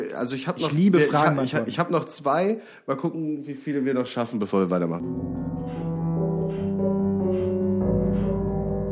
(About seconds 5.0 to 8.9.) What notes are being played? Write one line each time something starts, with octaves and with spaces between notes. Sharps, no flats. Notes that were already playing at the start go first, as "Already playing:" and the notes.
Already playing: E2 B2 C4
F#1
E2
B3
E3
E3
G3
G3
G2
G3
G2
F#3
G2
G2
A1
G2
G3
D#3
G2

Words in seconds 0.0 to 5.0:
also ich habe Ich noch, liebe wir, Fragen Ich, ich, ich habe noch zwei. Mal gucken, wie viele wir noch schaffen, bevor wir weitermachen.